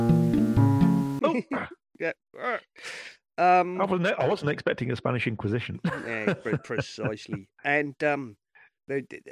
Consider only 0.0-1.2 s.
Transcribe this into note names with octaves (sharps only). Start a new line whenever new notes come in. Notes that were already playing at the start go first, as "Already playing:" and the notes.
Already playing: A#2
E3
A3 D4
A2 C#3
F3 A3